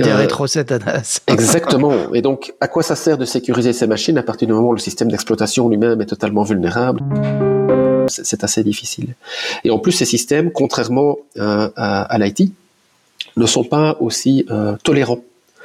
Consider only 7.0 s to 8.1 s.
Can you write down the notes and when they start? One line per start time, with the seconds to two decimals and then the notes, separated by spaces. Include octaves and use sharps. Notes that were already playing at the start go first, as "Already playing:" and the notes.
Already playing: C#3
7.11 G#3
7.40 G4
7.69 C4